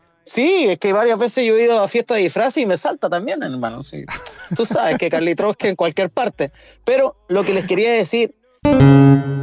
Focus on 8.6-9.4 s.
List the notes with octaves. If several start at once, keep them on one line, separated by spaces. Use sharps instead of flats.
D4
C4
C#3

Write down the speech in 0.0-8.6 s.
Sí, es que varias veces yo he ido a fiesta de disfraz y me salta también, hermano. Sí. Tú sabes que Carly Trotsky en cualquier parte. Pero lo que les quería decir,